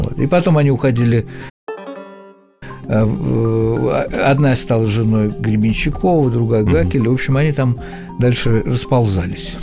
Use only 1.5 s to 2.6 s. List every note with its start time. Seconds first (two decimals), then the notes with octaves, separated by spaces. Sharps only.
1.68 A4
1.77 G3
1.86 C#4
1.96 G3